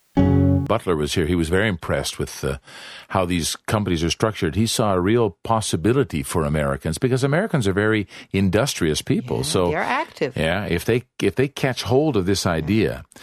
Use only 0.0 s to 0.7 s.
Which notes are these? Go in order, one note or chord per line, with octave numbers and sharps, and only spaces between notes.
F#2 C#3 F#3 C#4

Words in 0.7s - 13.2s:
Butler was here, he was very impressed with uh, how these companies are structured. He saw a real possibility for Americans because Americans are very industrious people. so they're active Yeah, if they if they catch hold of this idea,